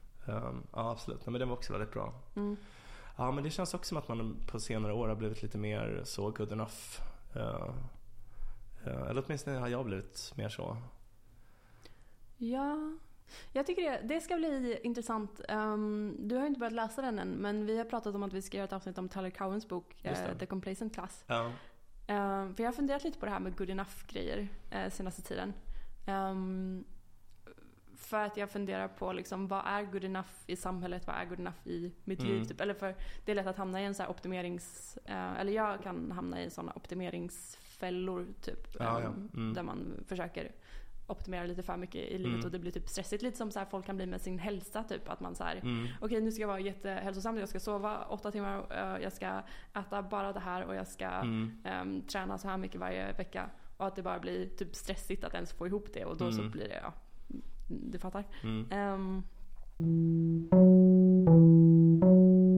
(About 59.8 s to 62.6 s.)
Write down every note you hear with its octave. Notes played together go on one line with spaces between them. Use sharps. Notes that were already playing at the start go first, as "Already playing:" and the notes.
Already playing: E3
F#3
E3
F#3